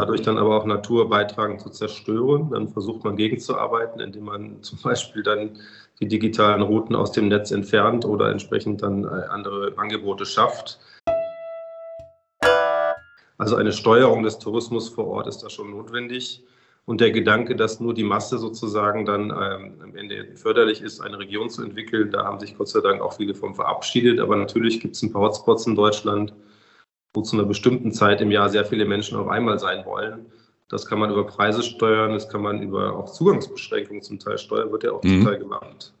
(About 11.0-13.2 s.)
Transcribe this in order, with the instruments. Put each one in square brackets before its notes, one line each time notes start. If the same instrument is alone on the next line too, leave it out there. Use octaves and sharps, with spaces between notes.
[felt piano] E5
[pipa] E3 B4 [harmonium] D5 E5 F#5 [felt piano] F6 G#6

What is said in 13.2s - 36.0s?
Also eine Steuerung des Tourismus vor Ort ist da schon notwendig. Und der Gedanke, dass nur die Masse sozusagen dann ähm, am Ende förderlich ist, eine Region zu entwickeln, da haben sich Gott sei Dank auch viele von verabschiedet. Aber natürlich gibt es ein paar Hotspots in Deutschland, wo zu einer bestimmten Zeit im Jahr sehr viele Menschen auf einmal sein wollen. Das kann man über Preise steuern, das kann man über auch Zugangsbeschränkungen zum Teil steuern, wird ja auch mhm. zum Teil gemacht.